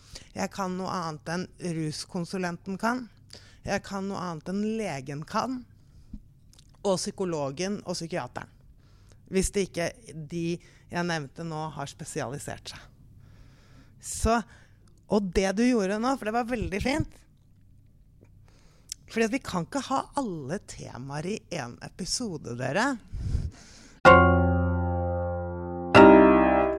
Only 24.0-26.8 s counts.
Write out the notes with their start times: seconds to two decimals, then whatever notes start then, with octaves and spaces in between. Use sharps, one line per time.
24.05 F2 F#4 C5 C#5 F6
25.95 C2 D#4 E4 E5 F5 A#5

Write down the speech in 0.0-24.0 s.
Jeg kan noe annet enn ruskonsulenten kan. Jeg kan noe annet enn legen kan. Og psykologen og psykiateren. Hvis det ikke de jeg nevnte nå, har spesialisert seg. Så, og det du gjorde nå, for det var veldig fint Fordi vi kan ikke ha alle temaer i én episode, dere.